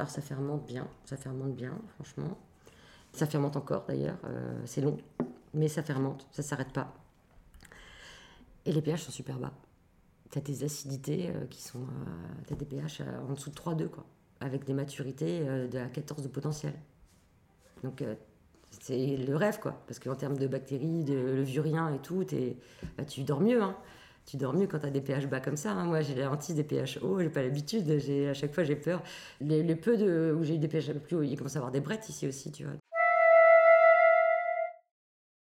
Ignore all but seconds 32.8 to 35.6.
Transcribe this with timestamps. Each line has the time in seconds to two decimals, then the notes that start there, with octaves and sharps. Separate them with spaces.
32.93 E5 F5